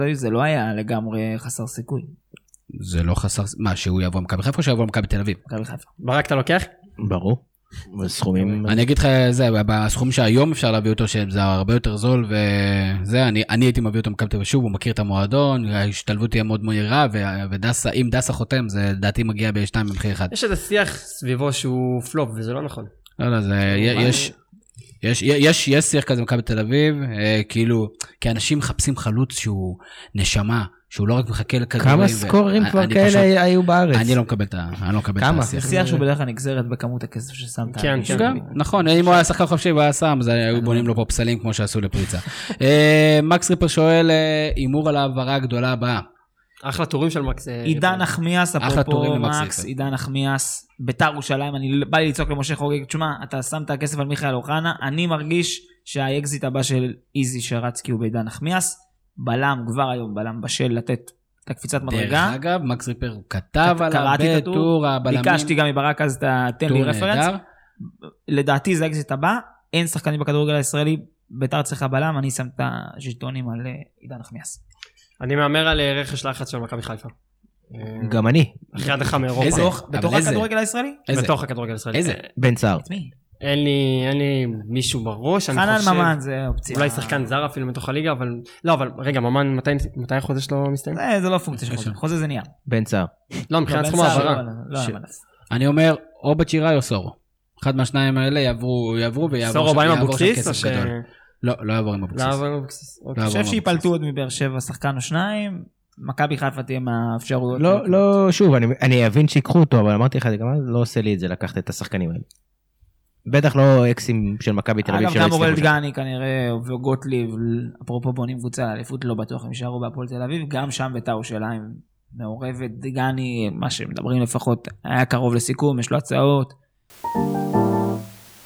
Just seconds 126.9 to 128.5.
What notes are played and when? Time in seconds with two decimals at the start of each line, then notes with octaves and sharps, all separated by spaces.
127.04 A#5
127.15 D3 G3 A#3 A5
127.34 G5
127.53 A2 G3 A#3 A5
127.73 A5